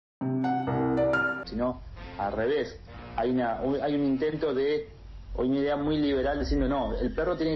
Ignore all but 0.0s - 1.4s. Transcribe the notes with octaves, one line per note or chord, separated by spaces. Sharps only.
C3
F#5
C2
D5
F6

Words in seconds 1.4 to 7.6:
sino al revés. Hay, una, hay un intento de, o una idea muy liberal diciendo, no, el perro tiene